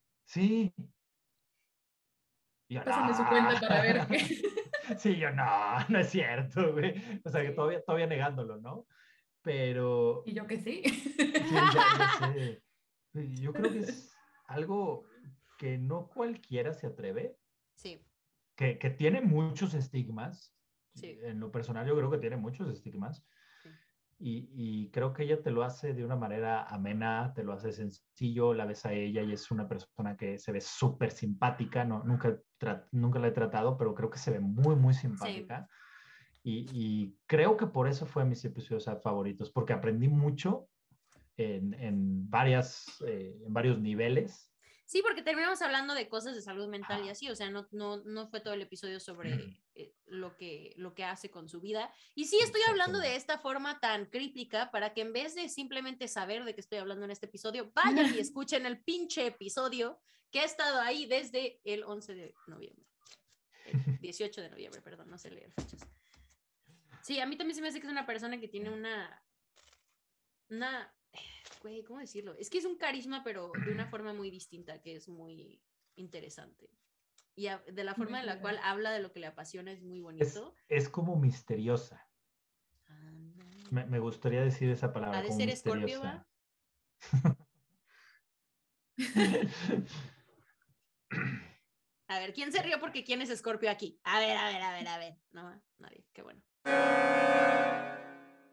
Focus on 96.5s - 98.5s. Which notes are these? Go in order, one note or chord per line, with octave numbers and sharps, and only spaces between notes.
C#3 F3 B3 C#4 D4